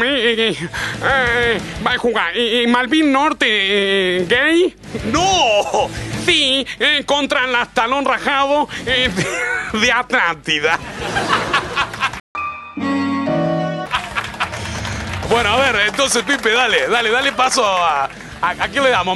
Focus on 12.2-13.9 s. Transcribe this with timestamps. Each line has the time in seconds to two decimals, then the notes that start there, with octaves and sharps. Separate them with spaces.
12.35 D6 D#7
12.77 G2 A#3 C#4
13.26 E3 F#4 D5 D#5